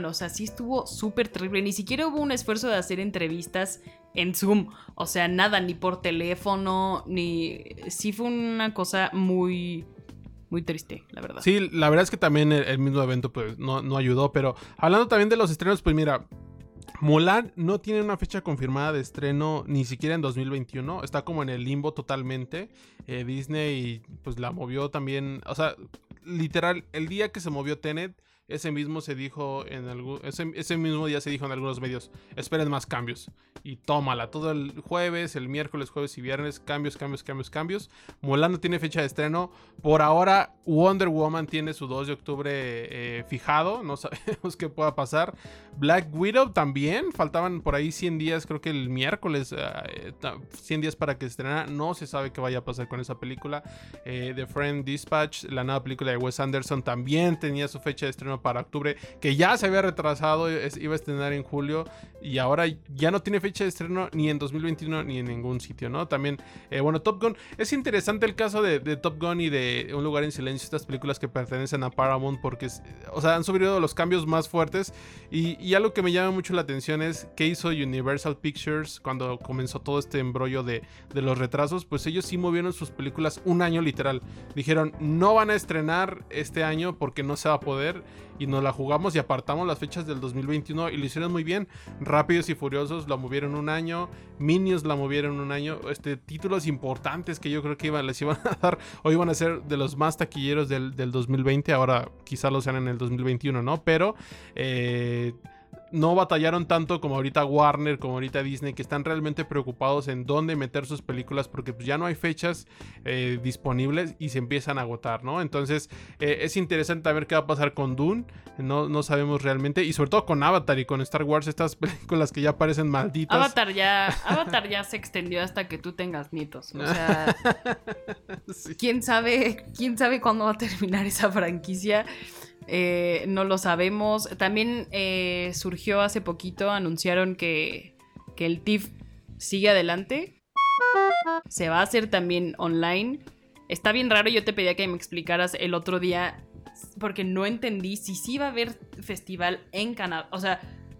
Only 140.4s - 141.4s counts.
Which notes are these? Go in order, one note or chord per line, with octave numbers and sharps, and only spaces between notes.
C#6
B4
G4
F5
E4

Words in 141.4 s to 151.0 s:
Se va a hacer también online. Está bien raro, yo te pedía que me explicaras el otro día, porque no entendí si sí va a haber festival en Canadá. O sea,